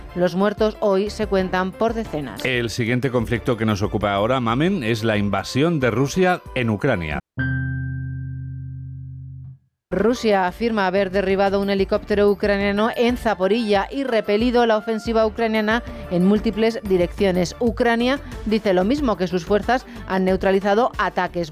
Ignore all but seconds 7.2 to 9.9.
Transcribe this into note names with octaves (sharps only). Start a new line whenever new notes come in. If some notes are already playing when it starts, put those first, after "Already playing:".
E2 C3 G6